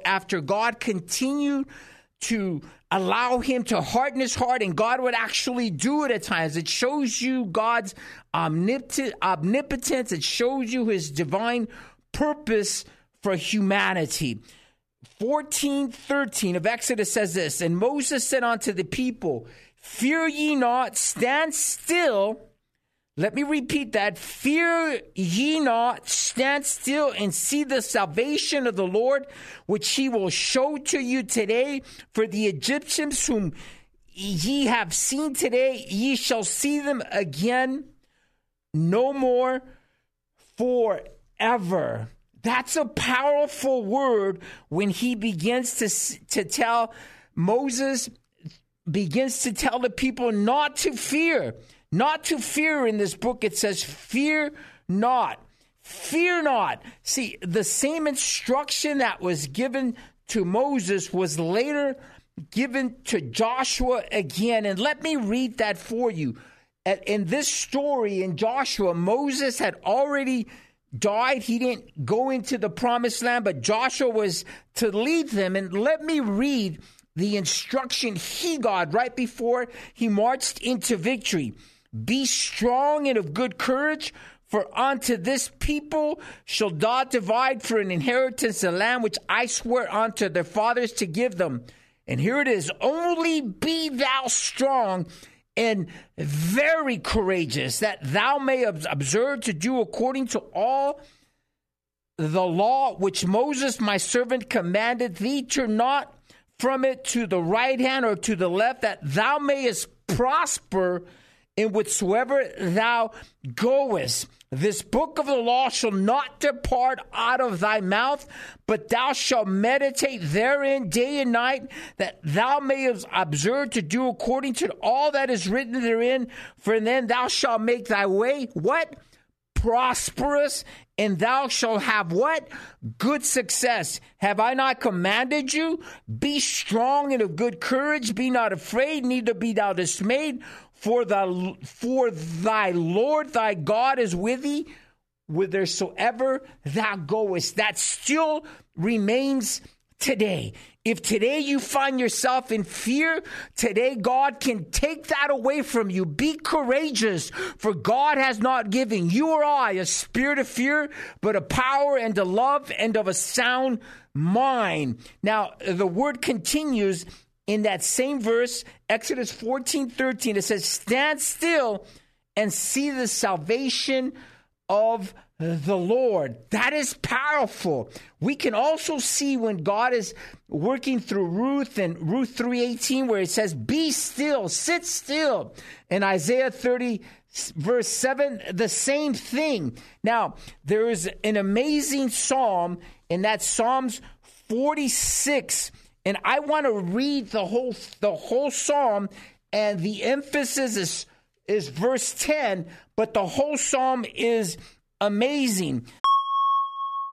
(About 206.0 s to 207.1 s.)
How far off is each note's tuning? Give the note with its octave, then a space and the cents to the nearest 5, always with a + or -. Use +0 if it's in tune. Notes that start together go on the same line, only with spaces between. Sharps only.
C#6 -20